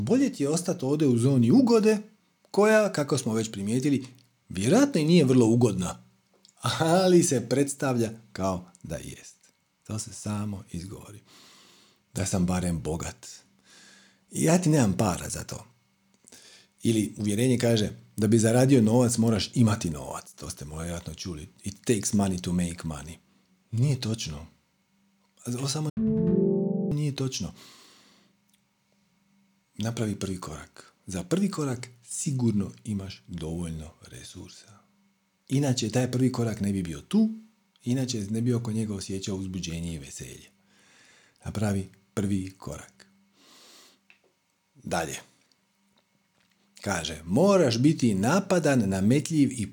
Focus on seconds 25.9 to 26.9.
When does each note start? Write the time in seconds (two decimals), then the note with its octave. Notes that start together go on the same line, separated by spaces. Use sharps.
25.97 A3
26.07 D3
26.17 F3
26.27 G3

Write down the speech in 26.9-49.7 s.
nije točno. Napravi prvi korak. Za prvi korak sigurno imaš dovoljno resursa. Inače, taj prvi korak ne bi bio tu, inače ne bi oko njega osjećao uzbuđenje i veselje. Napravi prvi korak. Dalje. Kaže, moraš biti napadan, nametljiv i